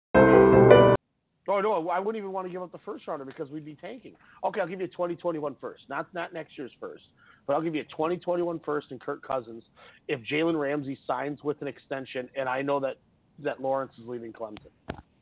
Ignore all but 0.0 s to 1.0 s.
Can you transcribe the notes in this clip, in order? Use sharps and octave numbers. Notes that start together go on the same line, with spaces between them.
C2 A4 C5
G4 B4
B2 G3 A4 C5
B4 D5